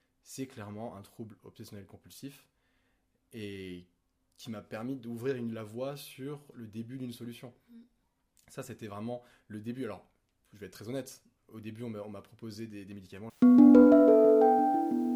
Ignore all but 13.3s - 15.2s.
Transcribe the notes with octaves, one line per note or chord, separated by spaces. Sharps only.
B3
D4
B4
E5
A4
B3
G5
D4
E4
B3